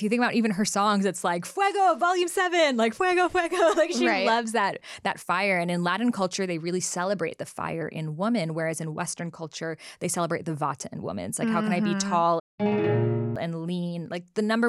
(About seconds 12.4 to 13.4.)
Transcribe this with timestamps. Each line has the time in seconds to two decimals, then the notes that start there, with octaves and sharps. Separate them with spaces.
12.60 G#3
12.66 A#3
12.72 C#3
12.78 E3
12.84 A#2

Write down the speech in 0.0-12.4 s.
you think about even her songs it's like fuego volume 7 like fuego fuego like she Right. loves that that fire and in latin culture they really celebrate the fire in woman whereas in western culture they celebrate the vata in women it's like how can i be Mm-hmm. tall